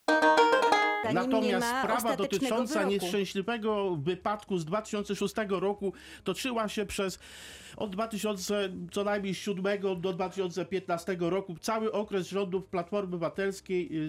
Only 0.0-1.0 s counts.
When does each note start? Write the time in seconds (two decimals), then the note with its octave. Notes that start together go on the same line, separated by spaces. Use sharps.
0.08 A#3 D#4
0.22 D#3 D#4
0.37 D#3 A#4
0.52 G#3 C5
0.62 A#4
0.67 D#3
0.72 G#4
0.82 D#3